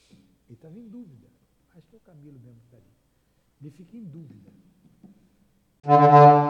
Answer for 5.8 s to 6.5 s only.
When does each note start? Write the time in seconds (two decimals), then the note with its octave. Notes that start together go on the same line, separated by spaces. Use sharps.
5.86 D3
5.97 D3
6.07 D3